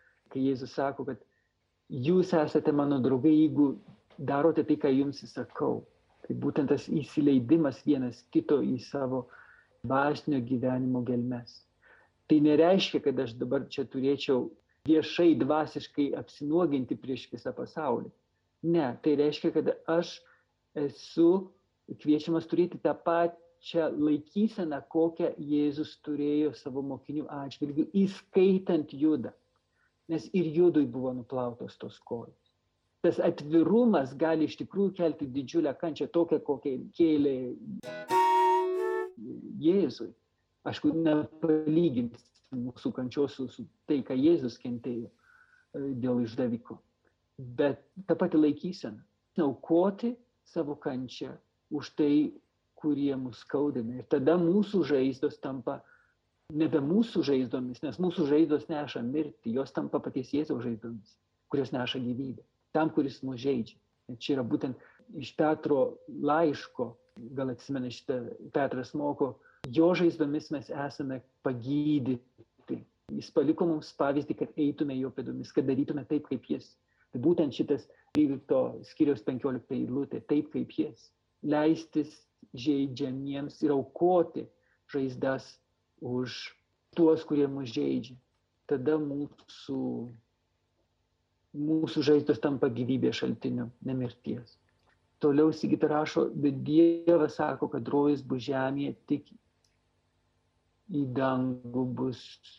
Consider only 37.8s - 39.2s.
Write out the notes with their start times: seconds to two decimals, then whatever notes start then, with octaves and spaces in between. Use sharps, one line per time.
37.83 E3 G#3 B3
38.10 E4 F#4 A#5
38.75 A4